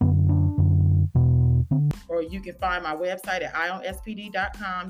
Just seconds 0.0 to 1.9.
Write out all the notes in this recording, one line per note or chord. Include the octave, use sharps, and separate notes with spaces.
F#2 D3 B3
D4
F#2 D3
E2 B2
D3 C4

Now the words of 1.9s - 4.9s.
or you can find my website at ionspd.com.